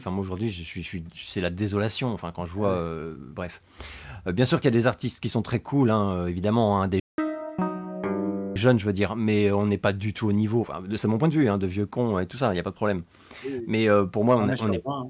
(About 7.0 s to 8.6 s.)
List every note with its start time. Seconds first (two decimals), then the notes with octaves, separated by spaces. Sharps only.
7.18 D#4 E5
7.58 F#3 D#4
8.04 G2